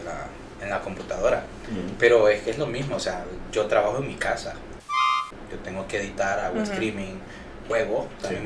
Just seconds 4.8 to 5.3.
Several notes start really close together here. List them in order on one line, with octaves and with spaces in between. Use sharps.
D6 C6 D#6 F6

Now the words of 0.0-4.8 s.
la, en la computadora. Mm. Pero es que es lo mismo, o sea, yo trabajo en mi casa,